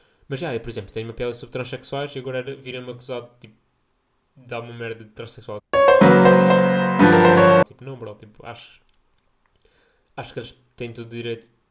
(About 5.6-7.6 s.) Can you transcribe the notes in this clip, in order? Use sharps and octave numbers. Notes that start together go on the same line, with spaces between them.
C#5
C5
C#3 F#3 A#3 B4
C5
C5
G2 D3 F3 B4
A#4
C5
C#5